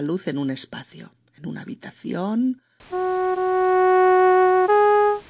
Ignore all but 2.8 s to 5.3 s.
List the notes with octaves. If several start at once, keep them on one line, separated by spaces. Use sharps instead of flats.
F#4
F#4
G#4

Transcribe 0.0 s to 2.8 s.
luz en un espacio, en una habitación